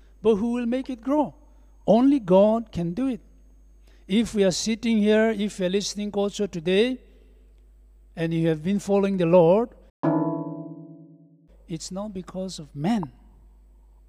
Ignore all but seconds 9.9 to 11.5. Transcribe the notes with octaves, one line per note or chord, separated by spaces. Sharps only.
D#3 E3 C#4 D4 E4